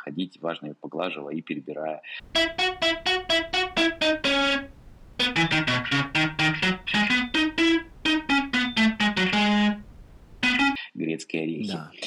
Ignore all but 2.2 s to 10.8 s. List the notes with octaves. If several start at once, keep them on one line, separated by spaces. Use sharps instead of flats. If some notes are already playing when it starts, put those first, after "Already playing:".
E4
F#4
E4
F#4
E4
F#4
E4
D#4
C#4
B3
E3
D#3
B2
C#3
D#3
D#3
F#3
G#3
B3
D#4
E4
D#4
C#4
B3
A3
G#3
F#3
G#3
B3
C#4